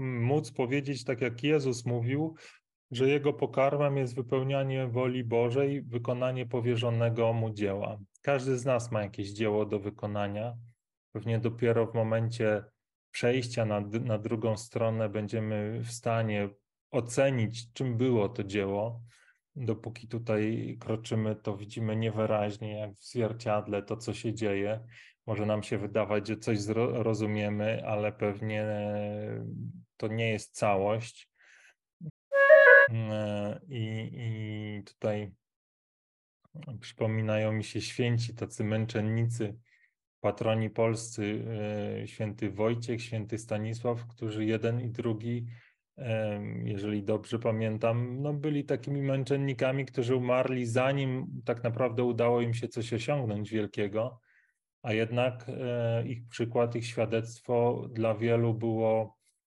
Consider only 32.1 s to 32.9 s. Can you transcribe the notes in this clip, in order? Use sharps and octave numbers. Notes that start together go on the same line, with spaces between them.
C#5
D#5
C#5
B4
C#5